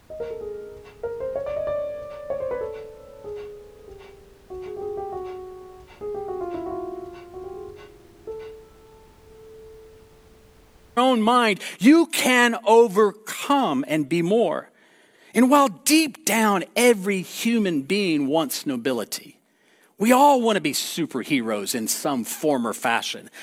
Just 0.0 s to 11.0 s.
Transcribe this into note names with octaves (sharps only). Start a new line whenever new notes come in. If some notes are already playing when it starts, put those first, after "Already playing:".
D#5
A#4
A4
G#4
A#4
C5
C#5
D5
D#5
D5
C#5
C5
B4
A4
G#4
G4
F#4
G#4
G4
G#4
G4
F#4
G#4
G4
F#4
F4
E4
F#4
F4
F#4
G4
G#4
A4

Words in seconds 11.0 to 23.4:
own mind. You can overcome and be more. And while deep down every human being wants nobility, we all want to be superheroes in some form or fashion.